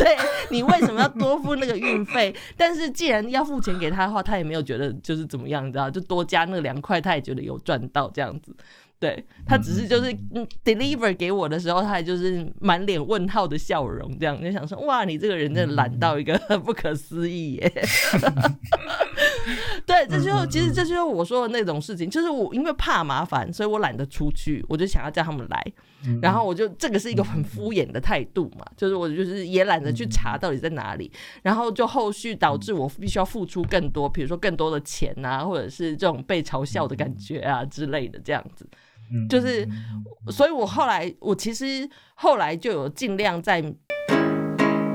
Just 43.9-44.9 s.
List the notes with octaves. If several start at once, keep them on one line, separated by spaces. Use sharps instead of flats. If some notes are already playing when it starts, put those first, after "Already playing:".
Already playing: D5
D#3 G#3 C#4 E4
D#3 G#3 C#4 E4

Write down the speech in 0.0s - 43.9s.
对你为什么要多付那个运费？但是既然要付钱给他的话，他也没有觉得就是怎么样，你知道，就多加那两块，他也觉得有赚到这样子。对他只是就是嗯 deliver 给我的时候，他还就是满脸问号的笑容，这样就想说哇，你这个人真的懒到一个 不可思议耶。对，这就其实这就是我说的那种事情，就是我因为怕麻烦，所以我懒得出去，我就想要叫他们来，然后我就这个是一个很敷衍的态度嘛，就是我就是也懒得去查到底在哪里，然后就后续导致我必须要付出更多，比如说更多的钱啊，或者是这种被嘲笑的感觉啊之类的这样子。就是，所以我后来，我其实后来就有尽量在